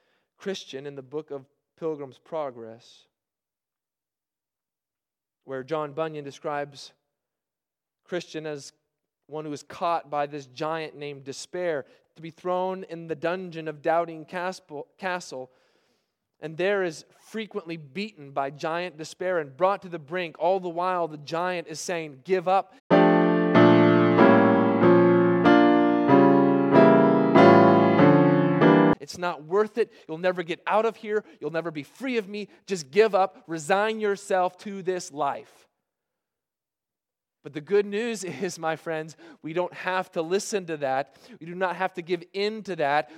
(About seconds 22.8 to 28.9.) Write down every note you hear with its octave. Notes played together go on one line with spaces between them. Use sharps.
F3 A3 D4 G4 D5
A#2 F3 A3 D4
A2 G3 A#3 C#4 E4
A#2 F3 C#4
A#3 D4 F4
C#3 G3 C#4 F4
C#3 E3 G3 A#3 E4
A2 E3 G3 C#4 F4
D3 F3 C#4
E3 G3 A#3 D4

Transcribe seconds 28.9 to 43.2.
It's not worth it. You'll never get out of here. You'll never be free of me. Just give up. Resign yourself to this life. But the good news is, my friends, we don't have to listen to that. We do not have to give in to that.